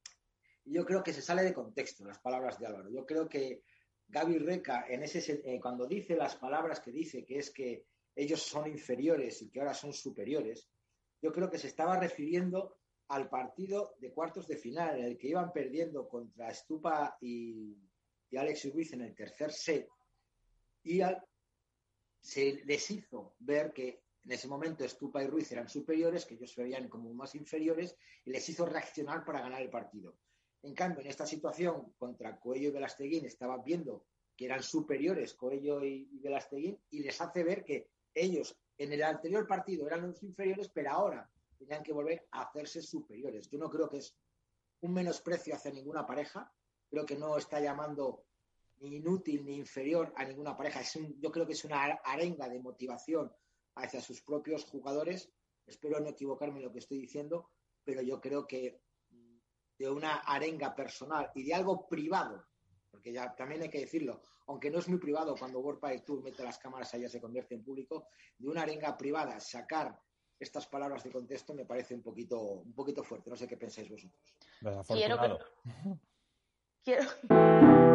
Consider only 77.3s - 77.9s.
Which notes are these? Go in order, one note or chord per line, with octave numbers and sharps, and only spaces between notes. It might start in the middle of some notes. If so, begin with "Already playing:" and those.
Already playing: E3 A3 C4 F#4
C3 E3 B3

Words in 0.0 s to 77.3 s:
yo creo que se sale de contexto las palabras de Álvaro. Yo creo que Gaby Reca, en ese, eh, cuando dice las palabras que dice, que es que ellos son inferiores y que ahora son superiores, yo creo que se estaba refiriendo al partido de cuartos de final, en el que iban perdiendo contra Stupa y, Alex Ruiz en el tercer set, y se les hizo ver que en ese momento Stupa y Ruiz eran superiores, que ellos se veían como más inferiores, y les hizo reaccionar para ganar el partido. En cambio, en esta situación contra Coello y Velasteguín estaba viendo que eran superiores Coello y Velasteguín y les hace ver que ellos en el anterior partido eran los inferiores, pero ahora tenían que volver a hacerse superiores. Yo no creo que es un menosprecio hacia ninguna pareja, creo que no está llamando ni inútil ni inferior a ninguna pareja. Es yo creo que es una arenga de motivación hacia sus propios jugadores. Espero no equivocarme en lo que estoy diciendo, pero yo creo que de una arenga personal y de algo privado, porque ya también hay que decirlo, aunque no es muy privado cuando World Tour mete las cámaras allá se convierte en público, de una arenga privada sacar estas palabras de contexto me parece un poquito, un poquito fuerte. No sé qué pensáis vosotros. Quiero, quiero,